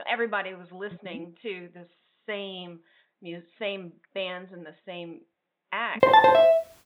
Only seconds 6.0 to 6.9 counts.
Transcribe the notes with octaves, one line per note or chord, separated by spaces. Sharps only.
C5
A5
C5
E5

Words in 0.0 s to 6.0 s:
know, everybody was listening to the same music, same bands and the same acts